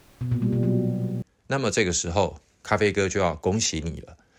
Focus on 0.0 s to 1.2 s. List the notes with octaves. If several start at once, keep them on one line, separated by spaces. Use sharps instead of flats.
B2
A#2
G3
B2
F#3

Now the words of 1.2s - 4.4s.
那么这个时候，咖啡哥就要恭喜你了，